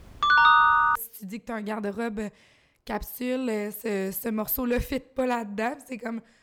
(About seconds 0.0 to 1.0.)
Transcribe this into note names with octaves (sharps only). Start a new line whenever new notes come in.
D6
F#6
A#5
D#6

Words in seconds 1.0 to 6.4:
Si tu dis que t'as un garde-robe capsule, euh, ce, ce morceau-là fit pas là-dedans, c'est comme,